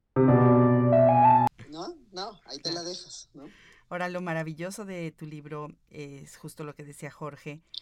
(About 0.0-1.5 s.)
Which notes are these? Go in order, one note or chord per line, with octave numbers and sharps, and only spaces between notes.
C3
B2 D5
E5
G#5
A5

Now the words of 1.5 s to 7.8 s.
No, no, ahí te la dejas, ¿no? Ahora, lo maravilloso de tu libro es justo lo que decía Jorge,